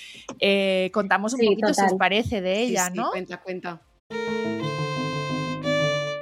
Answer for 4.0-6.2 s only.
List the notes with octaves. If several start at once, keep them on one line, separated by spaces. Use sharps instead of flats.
A3 A#4
A3
A2
D3 C5
D3
G#1
D3
G#1
G#1
G#1 D5
D3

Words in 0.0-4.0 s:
Eh, contamos un Sí, poquito si os total. parece de ella, Sí, sí, ¿no? Cuenta, cuenta.